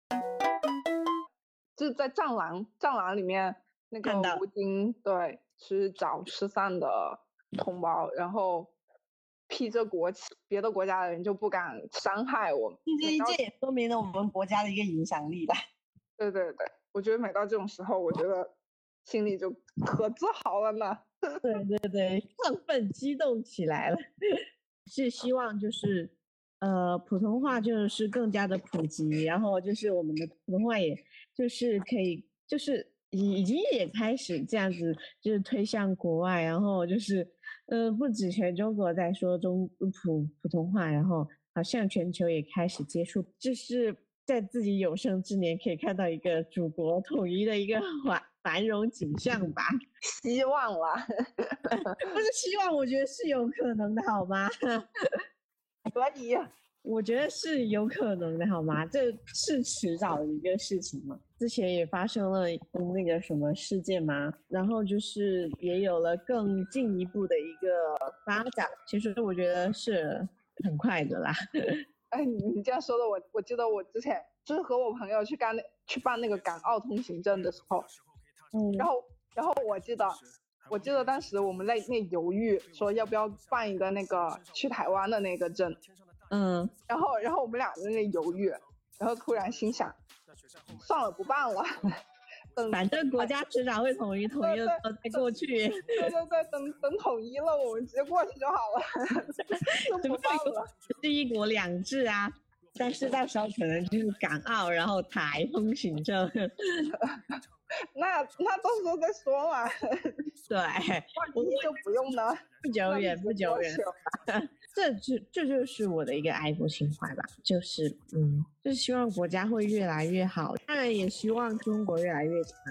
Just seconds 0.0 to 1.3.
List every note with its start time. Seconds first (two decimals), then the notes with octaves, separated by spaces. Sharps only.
0.11 F#3 B3
0.22 B4
0.40 E4 G4
0.63 C#4 D#5 B5
0.86 E4 E5
1.06 C6